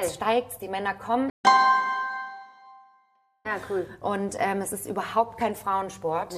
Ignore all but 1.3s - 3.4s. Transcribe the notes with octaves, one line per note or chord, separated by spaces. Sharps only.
G5 C6